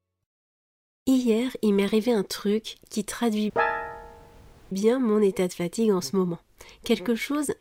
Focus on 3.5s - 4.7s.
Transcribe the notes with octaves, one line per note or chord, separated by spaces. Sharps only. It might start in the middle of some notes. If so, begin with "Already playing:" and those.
A#4 D#5 E5 G#5 A5